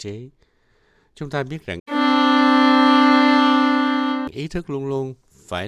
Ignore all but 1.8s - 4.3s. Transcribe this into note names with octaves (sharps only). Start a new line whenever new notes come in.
C4 D4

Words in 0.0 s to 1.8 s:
trí. Chúng ta biết rằng